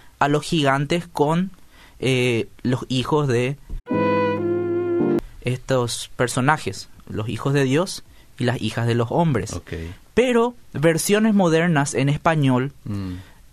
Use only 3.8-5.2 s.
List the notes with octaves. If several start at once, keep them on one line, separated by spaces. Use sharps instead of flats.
G#2 E3 G#3 C4 D#4 B4
F4
D3 G3 A#3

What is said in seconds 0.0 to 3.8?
a los gigantes con eh, los hijos de